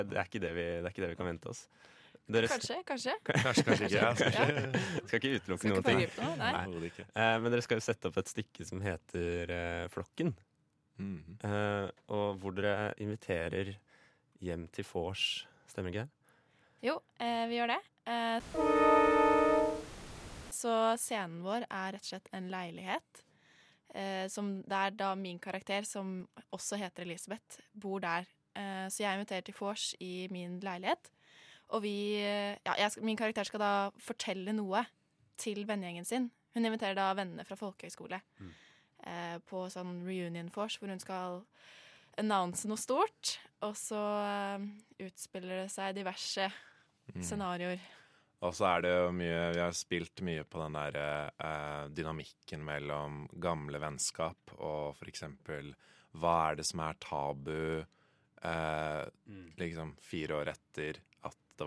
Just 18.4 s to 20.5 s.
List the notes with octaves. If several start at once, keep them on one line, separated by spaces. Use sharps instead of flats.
D4 D#4 A4 A#4 D#5